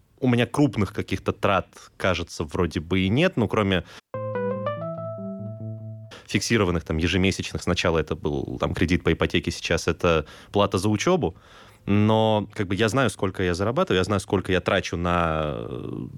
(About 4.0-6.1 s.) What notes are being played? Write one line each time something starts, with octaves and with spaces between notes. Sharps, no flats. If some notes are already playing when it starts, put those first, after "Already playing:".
A2 C5
G3 B4
A2 C5
D5
E3 E5
A2 E5
G3
A2
A2
A2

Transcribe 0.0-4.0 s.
у меня крупных каких-то трат, кажется, вроде бы и нет, ну, кроме